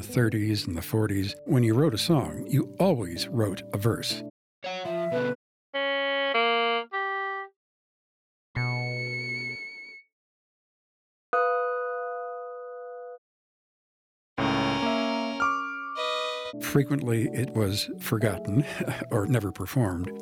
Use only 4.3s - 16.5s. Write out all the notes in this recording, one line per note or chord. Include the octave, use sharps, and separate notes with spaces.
C#5 F#5
F3 E5
B2 D3 B4
C#4
A#3
G4
B2 C#7
B4 F5 D#6 F#6
C#2 A2 C#4 A#4
A#3 E5
C#6 D6 F6
B4 D#5